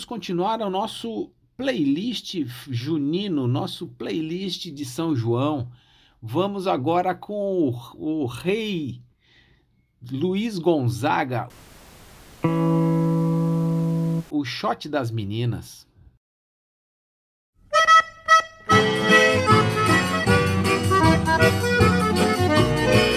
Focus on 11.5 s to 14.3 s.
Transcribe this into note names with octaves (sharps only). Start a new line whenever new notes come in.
E3 C#4